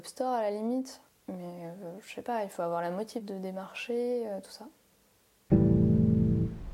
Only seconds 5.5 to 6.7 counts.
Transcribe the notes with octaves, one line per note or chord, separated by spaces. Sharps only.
F1 A2 E3 G3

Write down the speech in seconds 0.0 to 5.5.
stores à la limite. Mais euh, je sais pas, il faut avoir la motive de démarcher, euh, tout ça.